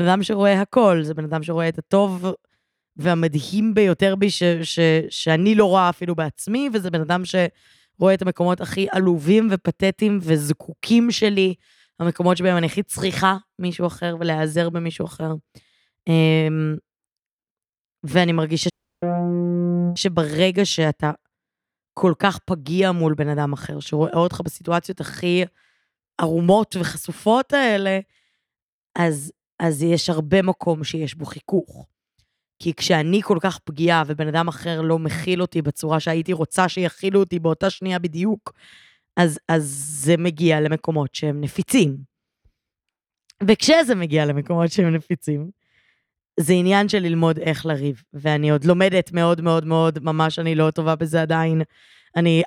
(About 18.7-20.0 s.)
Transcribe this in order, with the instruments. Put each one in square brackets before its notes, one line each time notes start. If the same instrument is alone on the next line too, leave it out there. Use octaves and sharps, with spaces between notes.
[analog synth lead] F3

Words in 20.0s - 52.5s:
שברגע שאתה כל כך פגיע מול בן אדם אחר, שרואה אותך בסיטואציות הכי ערומות וחשופות האלה, אז, אז יש הרבה מקום שיש בו חיכוך. כי כשאני כל כך פגיעה ובן אדם אחר לא מכיל אותי בצורה שהייתי רוצה שיכילו אותי באותה שנייה בדיוק, אז, אז זה מגיע למקומות שהם נפיצים. וכשזה מגיע למקומות שהם נפיצים, זה עניין של ללמוד איך לריב, ואני עוד לומדת מאוד מאוד מאוד, ממש אני לא טובה בזה עדיין. אני